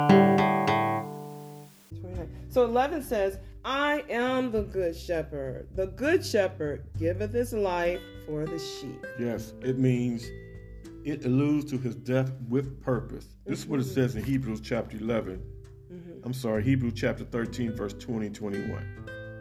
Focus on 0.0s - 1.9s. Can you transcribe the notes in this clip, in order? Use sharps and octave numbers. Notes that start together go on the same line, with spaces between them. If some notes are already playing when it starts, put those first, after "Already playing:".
Already playing: D3
A2 G3
A2
A2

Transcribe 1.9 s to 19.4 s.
So 11 says, I am the good shepherd. The good shepherd giveth his life for the sheep. Yes, it means it alludes to his death with purpose. This mm-hmm. is what it mm-hmm. says in Hebrews chapter 11. Mm-hmm. I'm sorry, Hebrews chapter 13, verse 20 21.